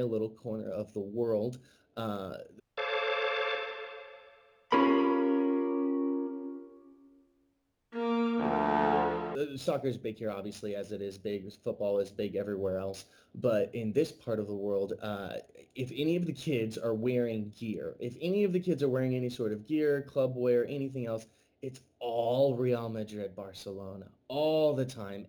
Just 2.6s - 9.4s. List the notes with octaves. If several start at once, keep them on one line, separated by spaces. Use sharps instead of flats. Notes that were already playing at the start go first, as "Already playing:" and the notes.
A4 C5 C#5 F5 A5 D6
C#4 F4 G4 A#4 B5
A#3 D6
D2 F3 A4